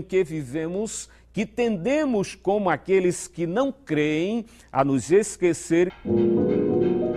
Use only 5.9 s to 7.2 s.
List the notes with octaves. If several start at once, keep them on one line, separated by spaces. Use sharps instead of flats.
A#2 F3 G#3 B3
D3 F#3 B3 F4 G#4
A#2 F#3 B3
D#5